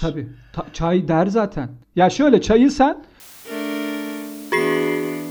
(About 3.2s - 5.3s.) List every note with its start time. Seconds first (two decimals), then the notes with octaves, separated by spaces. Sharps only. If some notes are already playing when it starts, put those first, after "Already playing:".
3.46 A3 D4 A#4
4.52 E3 B3 D4 F#4 G#4 C7